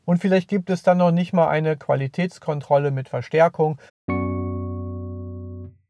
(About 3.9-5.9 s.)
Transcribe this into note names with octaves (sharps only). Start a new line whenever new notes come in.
F#2 B3 F#4 D5 C#6 C#7